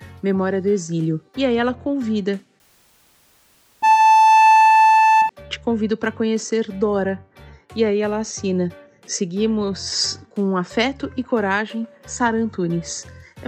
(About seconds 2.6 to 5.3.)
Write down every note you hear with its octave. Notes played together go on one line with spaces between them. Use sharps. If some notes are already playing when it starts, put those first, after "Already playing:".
A5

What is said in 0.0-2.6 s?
Memória do exílio. E aí ela convida,